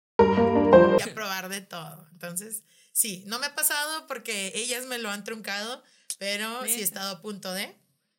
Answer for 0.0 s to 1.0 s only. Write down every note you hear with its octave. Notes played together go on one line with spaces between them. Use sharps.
G2 A#4
A#3
D4
F3 C5